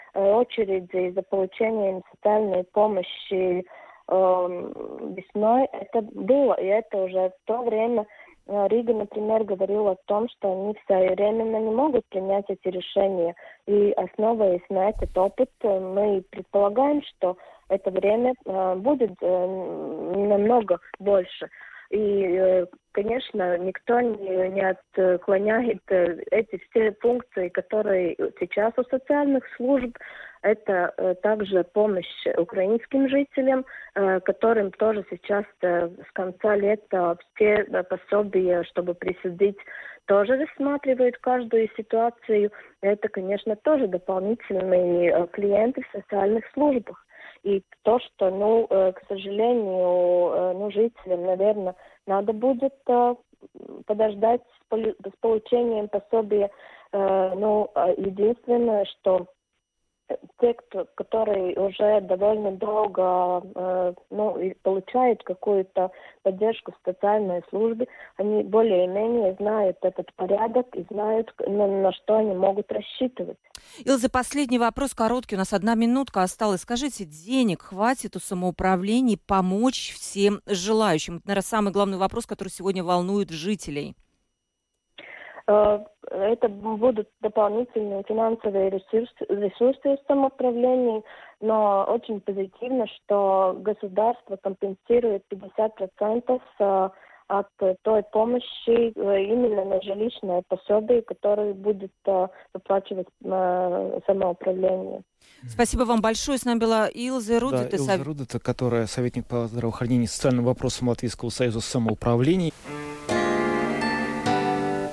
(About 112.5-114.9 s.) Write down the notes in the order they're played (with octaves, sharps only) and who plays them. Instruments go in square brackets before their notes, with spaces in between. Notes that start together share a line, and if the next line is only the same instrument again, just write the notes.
[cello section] D3
[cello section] D2 A#3 G4 [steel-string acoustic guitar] G#3 F4
[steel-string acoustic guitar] A5
D3 G3 B3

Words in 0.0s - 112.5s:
очереди за получением социальной помощи э, весной, это было, и это уже в то время э, Рига, например, говорила о том, что они своевременно не могут принять эти решения. И основываясь на этот опыт, э, мы предполагаем, что это время будет намного больше. И, конечно, никто не, не отклоняет эти все функции, которые сейчас у социальных служб. Это также помощь украинским жителям, которым тоже сейчас с конца лета все пособия, чтобы присудить, тоже рассматривают каждую ситуацию. Это, конечно, тоже дополнительные клиенты в социальных службах. И то, что, ну, э, к сожалению, э, ну, жителям, наверное, надо будет э, подождать с получением пособия. Ну, а единственное, что те, кто, которые уже довольно долго э, ну, получают какую-то поддержку в социальной службе, они более-менее знают этот порядок и знают, на, на что они могут рассчитывать. Илза, последний вопрос короткий, у нас одна минутка осталась. Скажите, денег хватит у самоуправлений помочь всем желающим? Это, наверное, самый главный вопрос, который сегодня волнует жителей. Э, это будут дополнительные финансовые ресурсы, ресурсы в самоуправлении, но очень позитивно, что государство компенсирует 50% э, от той помощи э, именно на жилищное пособие, которое будет выплачивать самоуправление. Спасибо вам большое. С нами была Илза Рудита. Да, Илза Рудита, которая советник по здравоохранению и социальным вопросам Латвийского союза самоуправления.